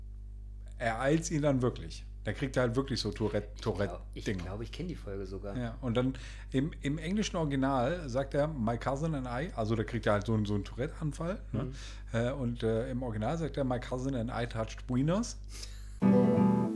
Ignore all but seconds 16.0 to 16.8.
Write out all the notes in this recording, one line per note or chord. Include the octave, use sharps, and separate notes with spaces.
E2 B2 G3 B3
C#4
B3
A3
E2 B2 G3